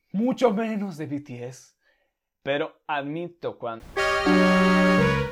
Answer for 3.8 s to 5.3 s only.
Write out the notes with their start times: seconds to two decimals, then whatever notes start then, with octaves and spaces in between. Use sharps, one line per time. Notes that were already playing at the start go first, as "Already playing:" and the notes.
3.97 G4 C#5 D#5 F6
4.26 F#3 D4 F#4 C#5
4.98 C#2 A#4 B4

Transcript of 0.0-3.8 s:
mucho menos de BTS. Pero admito